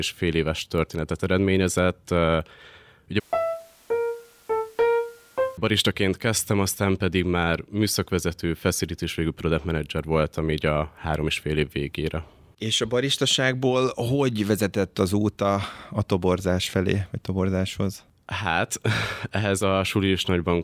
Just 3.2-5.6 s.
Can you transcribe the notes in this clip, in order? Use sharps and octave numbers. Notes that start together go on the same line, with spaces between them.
E5
A#4
A4
A#4
C5